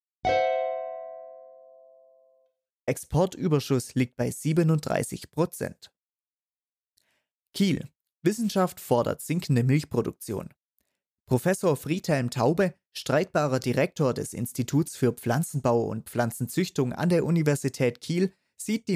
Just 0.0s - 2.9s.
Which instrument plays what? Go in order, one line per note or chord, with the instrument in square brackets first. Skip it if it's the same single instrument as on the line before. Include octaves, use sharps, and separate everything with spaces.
[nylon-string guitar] C5 E5 F#5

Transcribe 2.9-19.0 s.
Exportüberschuss liegt bei 37 Prozent. Kiel. Wissenschaft fordert sinkende Milchproduktion. Professor Friedhelm Taube, streitbarer Direktor des Instituts für Pflanzenbau und Pflanzenzüchtung an der Universität Kiel, sieht die